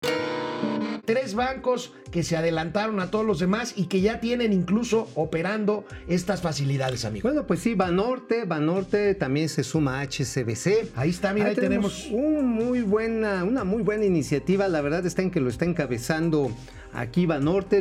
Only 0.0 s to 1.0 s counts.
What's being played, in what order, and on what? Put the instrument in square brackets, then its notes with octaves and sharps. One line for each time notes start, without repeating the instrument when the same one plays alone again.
[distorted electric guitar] D2 E3 [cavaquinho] D#4 A#4 B4
[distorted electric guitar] A#2 D3
[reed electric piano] A3 D4
[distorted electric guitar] G#3 A#3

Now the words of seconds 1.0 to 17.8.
tres bancos que se adelantaron a todos los demás y que ya tienen incluso operando estas facilidades, amigo. Bueno, pues sí, Banorte, Banorte también se suma a HCBC. Ahí está, mira, ahí tenemos- un muy buena, una muy buena iniciativa. La verdad está en que lo está encabezando aquí Banorte.